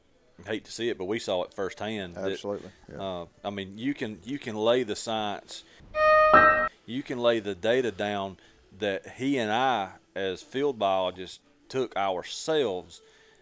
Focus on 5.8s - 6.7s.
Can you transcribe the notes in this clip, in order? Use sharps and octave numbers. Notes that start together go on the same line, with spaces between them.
D#5
E6 G6 A#6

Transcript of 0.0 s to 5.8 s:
hate to see it, but we saw it firsthand. that, Absolutely. Yeah. Uh, I mean, you can you can lay the science,